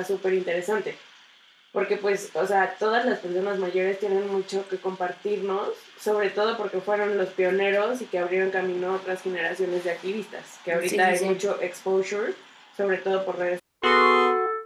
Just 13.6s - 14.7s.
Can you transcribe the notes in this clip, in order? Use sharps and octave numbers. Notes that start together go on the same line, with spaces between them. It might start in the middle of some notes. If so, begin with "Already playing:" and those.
B3 F#4 G#4 A4 C6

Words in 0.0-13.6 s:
súper interesante. Porque pues, o sea, todas las personas mayores tienen mucho que compartirnos, sobre todo porque fueron los pioneros y que abrieron camino a otras generaciones de activistas, que ahorita Sí, sí, hay sí. mucho exposure, sobre todo por redes